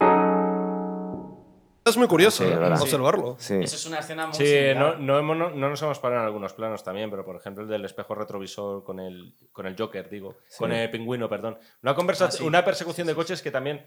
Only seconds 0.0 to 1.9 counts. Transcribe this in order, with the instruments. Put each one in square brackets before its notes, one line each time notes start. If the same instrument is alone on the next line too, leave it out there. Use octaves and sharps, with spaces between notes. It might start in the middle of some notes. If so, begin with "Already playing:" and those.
[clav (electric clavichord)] F#3 C#4 D#4 G#4 A4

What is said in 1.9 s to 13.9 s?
muy- es muy curioso, Sí, ¿eh? observarlo. Sí. Eso es una escena muy Sí, no, no, hemos- no- no nos hemos parado en algunos planos también, pero por ejemplo el del espejo retrovisor con el, con el Joker, digo, con el pingüino, perdón. Una, conversa, Ah, sí. una persecución de coches que también,